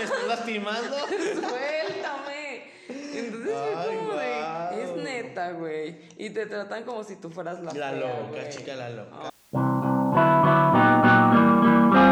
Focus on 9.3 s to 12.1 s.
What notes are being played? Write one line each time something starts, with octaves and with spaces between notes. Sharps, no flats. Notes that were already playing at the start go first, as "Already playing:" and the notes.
C2 C3 E3
C2 C3 E3
D3 F#3 B3 E4
D3 F#3 B3 E4
A#2 F#3 B3 D#4 G4
A#2 F#3 B3 D#4 G4
E3 G3 A#3
E3 G3 A#3
G3 C4 F4 G#4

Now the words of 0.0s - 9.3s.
Me estás lastimando. Suéltame. Entonces fue como guau. de, es neta, güey. Y te tratan como si tú fueras la, La fea, loca, chica, la loca.